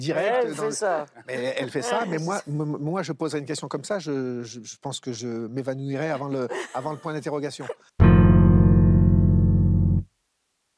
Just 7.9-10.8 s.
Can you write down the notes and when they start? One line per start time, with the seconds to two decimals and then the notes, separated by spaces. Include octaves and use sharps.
8.00 F#1 A2 D#3 F3